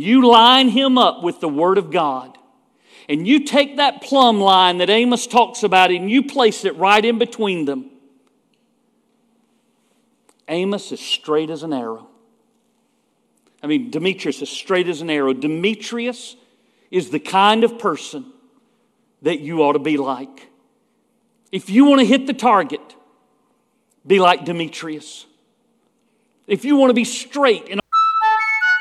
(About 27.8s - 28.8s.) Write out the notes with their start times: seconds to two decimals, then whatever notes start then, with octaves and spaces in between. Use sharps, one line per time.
27.93 E6
28.21 A5
28.39 C#7
28.61 F#6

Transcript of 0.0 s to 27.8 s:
you line him up with the Word of God, and you take that plumb line that Amos talks about and you place it right in between them, Amos is straight as an arrow. I mean, Demetrius is straight as an arrow. Demetrius is the kind of person that you ought to be like. If you want to hit the target, be like Demetrius. If you want to be straight in